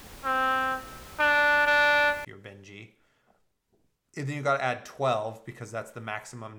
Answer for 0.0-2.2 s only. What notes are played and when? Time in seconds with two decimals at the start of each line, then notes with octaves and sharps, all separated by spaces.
0.25 C4
1.19 D4
1.66 D4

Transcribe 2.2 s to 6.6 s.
you're Benji. And then you got to add 12 because that's the maximum